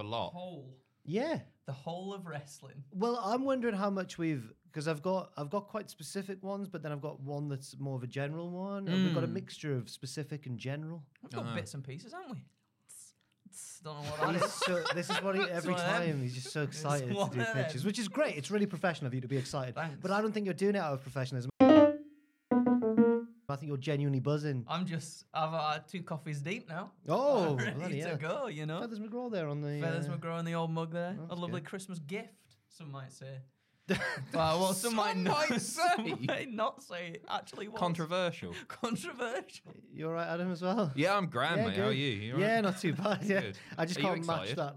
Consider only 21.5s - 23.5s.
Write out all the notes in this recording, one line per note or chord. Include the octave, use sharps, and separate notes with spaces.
C4
D#4
D4
B3
B3
A3
A#3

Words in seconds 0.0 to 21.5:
The lot. whole Yeah. the whole of wrestling. Well, I'm wondering how much we've because I've got I've got quite specific ones, but then I've got one that's more of a general one. And we've got a Hmm. mixture of specific and general. We've got bits and pieces, haven't we? It's, it's, don't know what that He's is. so, this is what he every one of them. time he's just so excited to one do of them. pitches, which is great. It's really professional of you to be excited. Thanks. But I don't think you're doing it out of professionalism.